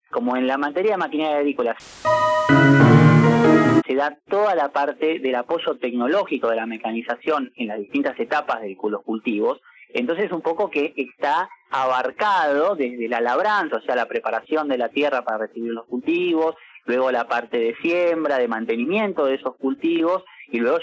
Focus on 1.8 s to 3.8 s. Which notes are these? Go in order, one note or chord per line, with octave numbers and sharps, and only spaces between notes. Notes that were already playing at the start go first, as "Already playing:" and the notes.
D#5 B5
C#3 E4 F#6 B6
A#2 D3 D#3
A#3 A#4
D#4 E4 G#4
C3 E4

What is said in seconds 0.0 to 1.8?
como en la materia de maquinaria agrícola